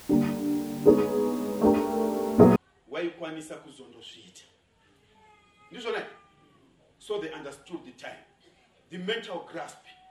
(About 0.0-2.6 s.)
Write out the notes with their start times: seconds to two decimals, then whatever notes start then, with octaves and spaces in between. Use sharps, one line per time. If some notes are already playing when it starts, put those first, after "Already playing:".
0.09 D3 G3 A#3
0.86 G#3 B3 D#4 G#4 C#5
1.61 A3 D4 G4 A#4
2.38 A#2 F#3 B3 E4 G#4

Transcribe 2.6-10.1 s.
waikwanisa kuzondozviita ndizvonai so they understood the time the mental grasp